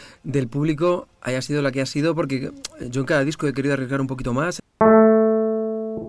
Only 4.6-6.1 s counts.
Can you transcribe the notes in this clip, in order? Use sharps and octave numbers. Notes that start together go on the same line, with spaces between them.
A3